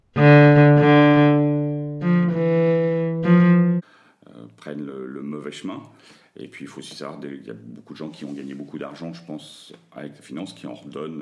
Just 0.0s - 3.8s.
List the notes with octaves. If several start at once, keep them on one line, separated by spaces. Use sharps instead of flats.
D3
D3
F3
E3
F3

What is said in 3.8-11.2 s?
euh, prennent le, le mauvais chemin. Et puis, il faut aussi savoir, il y a beaucoup de gens qui ont gagné beaucoup d'argent, je pense, avec la finance, qui en redonnent.